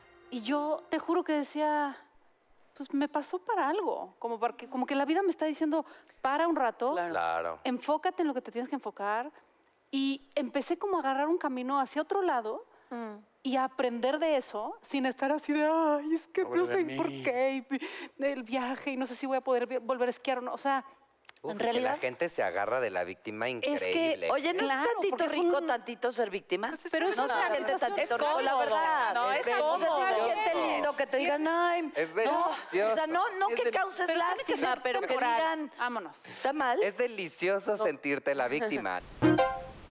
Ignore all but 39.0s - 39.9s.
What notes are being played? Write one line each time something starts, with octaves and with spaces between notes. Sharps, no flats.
B2 F#3 D#4 F4 G6
C5 F5 G5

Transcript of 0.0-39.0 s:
y yo te juro que decía, pues me pasó para algo. Como, para que, como que la vida me está diciendo, para un rato, Claro. enfócate en lo que te tienes que enfocar. Y empecé como a agarrar un camino hacia otro lado y a aprender de eso sin estar así de, ay, es que Pobre no sé mí". por qué, y el viaje y no sé si voy a poder volver a esquiar o no. O sea, Uf, en que realidad... la gente se agarra de la víctima que, increíble. Oye, ¿no Claro, es tantito es rico, un- tantito ser víctima? Pero eso no es se una siente situación- tantito es rico, la verdad. No, es sí cómodo. se siente lindo que te digan, ay, Es no, o delicioso. sea, no, no Es que causes que lástima, pero que digan, Vámonos. está mal. Es delicioso sentirte la víctima.